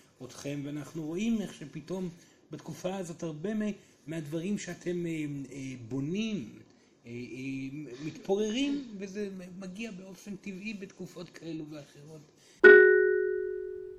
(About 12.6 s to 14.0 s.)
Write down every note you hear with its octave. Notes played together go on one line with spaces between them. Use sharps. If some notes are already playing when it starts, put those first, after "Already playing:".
F#4 G#4 F#6 A#6